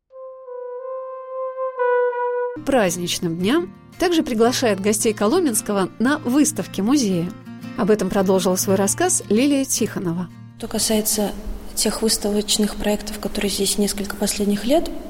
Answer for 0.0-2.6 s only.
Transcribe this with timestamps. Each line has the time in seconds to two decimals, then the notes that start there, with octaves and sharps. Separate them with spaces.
0.13 C5
0.46 B4
0.79 C5
1.78 B4
2.11 B4